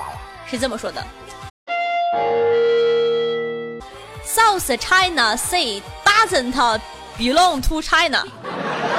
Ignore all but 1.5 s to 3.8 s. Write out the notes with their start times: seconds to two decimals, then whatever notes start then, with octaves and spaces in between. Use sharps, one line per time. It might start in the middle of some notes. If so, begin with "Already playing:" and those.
1.68 F5
2.13 A#2 D#3 G#4 C#5
2.51 E5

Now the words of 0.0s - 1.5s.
是这么说的